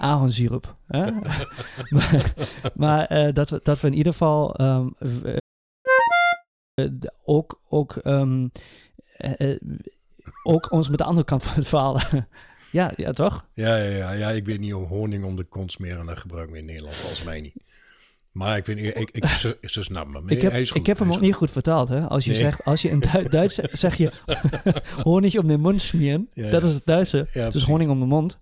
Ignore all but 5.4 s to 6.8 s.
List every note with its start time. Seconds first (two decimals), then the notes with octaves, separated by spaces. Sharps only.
5.88 C5
5.99 A#5
6.11 F5